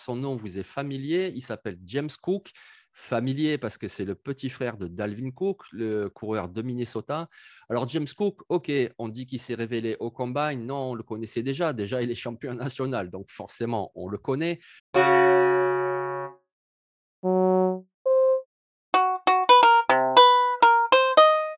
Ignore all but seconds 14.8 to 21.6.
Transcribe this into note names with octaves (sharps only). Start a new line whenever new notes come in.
C#3 F#4
F#3
C5
F#4
F#4
B4
A#4
C3
B4
A#4
C5
D#5